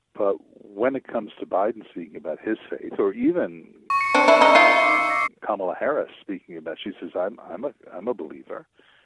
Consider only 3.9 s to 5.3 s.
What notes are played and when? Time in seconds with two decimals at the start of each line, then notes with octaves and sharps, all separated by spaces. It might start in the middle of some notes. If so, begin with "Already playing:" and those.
Already playing: C#6
4.01 C#7
4.14 C4 D4
4.28 D4 E4 E6
4.41 C#4 D#4
4.55 D#4 F4 C7
4.82 D6
5.10 A#6